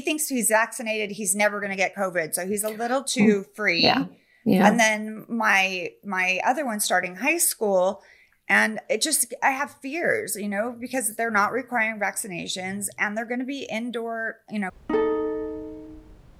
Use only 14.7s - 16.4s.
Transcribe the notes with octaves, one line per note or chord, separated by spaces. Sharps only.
D#4 A4